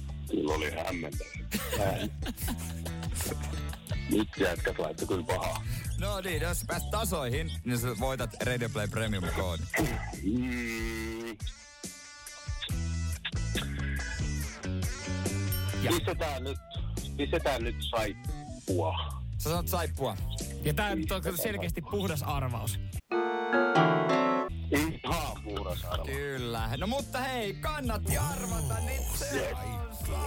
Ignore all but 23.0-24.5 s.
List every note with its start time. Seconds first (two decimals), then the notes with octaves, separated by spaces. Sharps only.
23.12 A3 A#3 F4 F#5
23.53 B3 F4 C#5 F6
23.75 B2 D3 E3 F#4 E5 G5
24.09 F#3 C4 F#4 A4 D5 E5